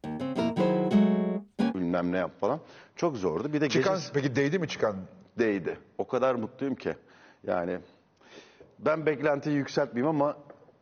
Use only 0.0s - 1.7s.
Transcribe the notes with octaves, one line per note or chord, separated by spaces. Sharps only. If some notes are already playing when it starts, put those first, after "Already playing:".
D#2
C#3 C4
F2 B2 A#3 E4 A#4
D#3 F#3 E4 G#4 B4 C5
F#3 G#3 A3 F#4
D#2 A#3 C#4 B4 G#5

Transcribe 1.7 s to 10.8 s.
bilmem ne yap falan. Çok zordu. Bir de Çıkan, gece peki değdi mi çıkan? değdi. O kadar mutluyum ki. Yani ben beklentiyi yükseltmeyeyim ama